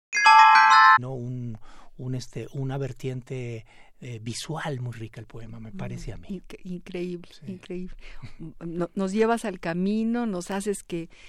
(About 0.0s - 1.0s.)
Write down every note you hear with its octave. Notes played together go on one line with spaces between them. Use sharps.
G#6 C7 D#7
G#5 A5 D6 E6 F#7
C6 D6 A#6 D#7
F#6 G6 B6 D7
C6 E6 F#6 A6
A6 A#6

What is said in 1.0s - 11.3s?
no un, un este, una vertiente eh, visual muy rica el poema, me parece a mí. Inc- increíble, Sí. increíble. No- nos llevas al camino, nos haces que,